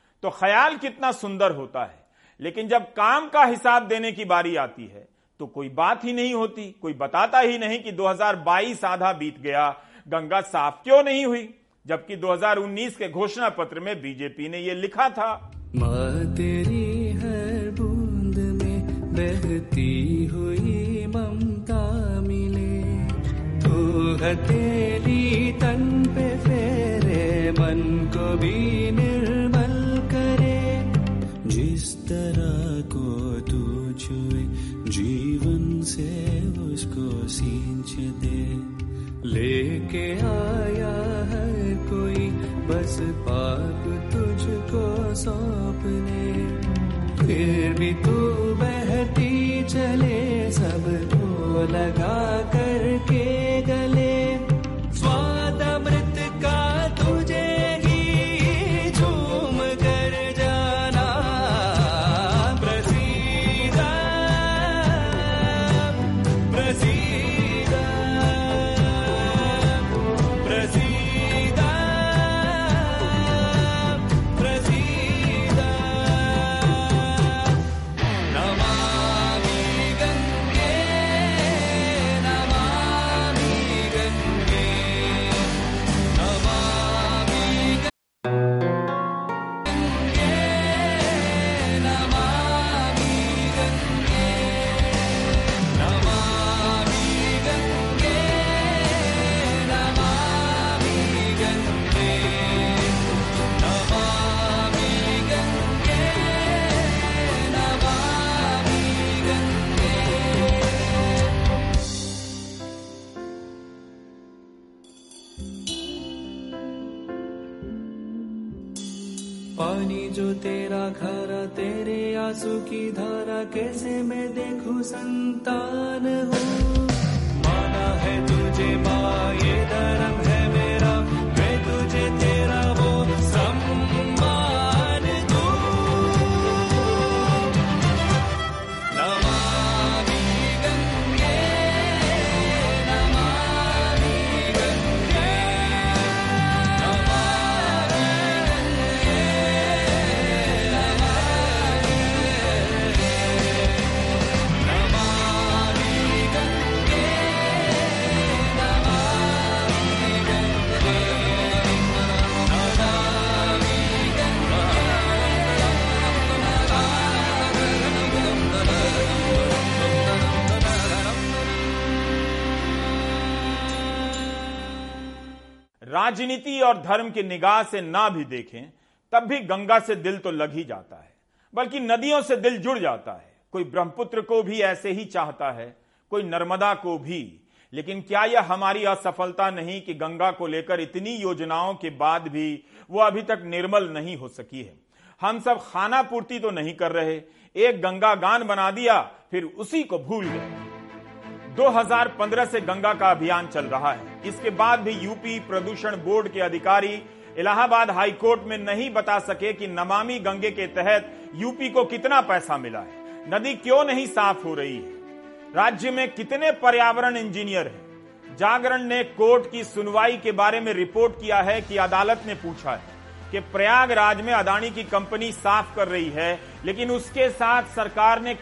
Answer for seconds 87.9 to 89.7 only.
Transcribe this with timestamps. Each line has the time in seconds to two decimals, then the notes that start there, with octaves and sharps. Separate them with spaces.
88.24 B2
88.61 F3
88.88 C#4
89.29 A#4